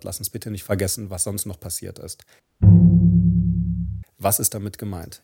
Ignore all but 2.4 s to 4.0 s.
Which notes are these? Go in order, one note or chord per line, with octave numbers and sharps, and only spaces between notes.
C#2 G#2 E3 F3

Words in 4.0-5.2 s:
Was ist damit gemeint?